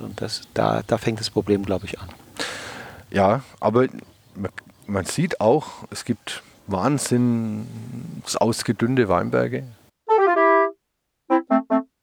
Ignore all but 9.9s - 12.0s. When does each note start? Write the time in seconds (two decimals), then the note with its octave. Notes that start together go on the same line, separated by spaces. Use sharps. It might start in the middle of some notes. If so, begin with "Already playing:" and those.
10.09 A4
10.19 G4
10.27 F4
10.35 E4 G4
11.31 C4 E4
11.51 A3 C4
11.71 A3 C4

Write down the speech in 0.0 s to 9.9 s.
Und das, da, da fängt das Problem, glaube ich, an. Ja, aber man, man sieht auch, es gibt wahnsinns ausgedünnte Weinberge,